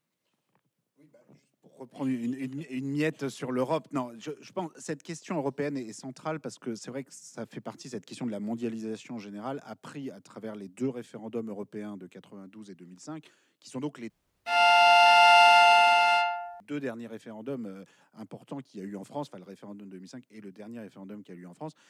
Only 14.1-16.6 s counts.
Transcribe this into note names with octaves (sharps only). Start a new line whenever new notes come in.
F5 A5